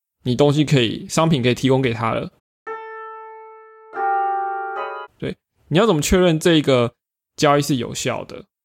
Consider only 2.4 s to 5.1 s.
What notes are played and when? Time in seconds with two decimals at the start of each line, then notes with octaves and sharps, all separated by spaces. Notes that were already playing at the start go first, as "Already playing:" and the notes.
2.67 A4
3.93 F#4 G4 A4 F5
4.76 G#4 C#5 D#5 B5